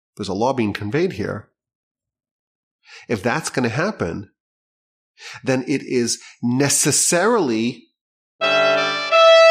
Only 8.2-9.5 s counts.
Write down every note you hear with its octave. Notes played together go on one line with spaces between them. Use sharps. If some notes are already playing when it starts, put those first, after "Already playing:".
D3 G3 C#4 E5
D5
E5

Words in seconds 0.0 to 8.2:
There's a law being conveyed here if that's going to happen, then it is necessarily